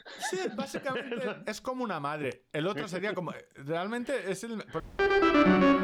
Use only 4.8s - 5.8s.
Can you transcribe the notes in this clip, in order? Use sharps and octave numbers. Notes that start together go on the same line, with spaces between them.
G4
G4
E4
D4
F#3
C#4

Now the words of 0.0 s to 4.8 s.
Sí, básicamente es como una madre. El otro sería como, realmente es, el-